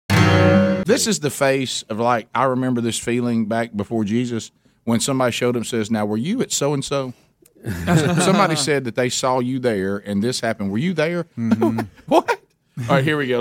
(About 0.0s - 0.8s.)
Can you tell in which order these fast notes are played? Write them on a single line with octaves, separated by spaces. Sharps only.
G2 D#3 F#3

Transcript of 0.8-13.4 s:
This is the face of like I remember this feeling back before Jesus when somebody showed up and says, "Now, were you at so and so?" Somebody said that they saw you there and this happened. Were you there? Mm-hmm. what? All right, here we go.